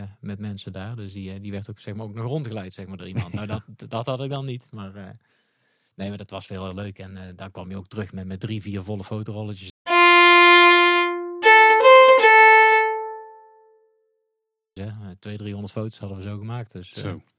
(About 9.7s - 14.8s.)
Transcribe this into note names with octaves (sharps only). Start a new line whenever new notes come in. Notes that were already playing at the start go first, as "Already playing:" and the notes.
F4
A4
C5
A4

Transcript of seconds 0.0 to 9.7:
met mensen daar. Dus die, die werd ook, zeg maar, ook nog rondgeleid zeg maar, door iemand. nou, dat, dat had ik dan niet. Maar nee, maar dat was wel heel leuk. En daar kwam je ook terug met, met drie, vier volle fotorolletjes.